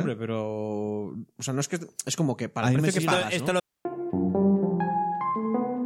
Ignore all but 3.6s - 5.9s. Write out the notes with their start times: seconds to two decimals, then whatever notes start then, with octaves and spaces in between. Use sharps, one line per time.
3.85 F4
4.13 F#2
4.35 G3
4.63 F3
4.80 G#5
5.21 C6
5.36 A3
5.54 B3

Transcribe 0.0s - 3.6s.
hombre, pero. O sea, no es que. Es como que para A el mí me precio que sigue- pagas. esto, ¿no?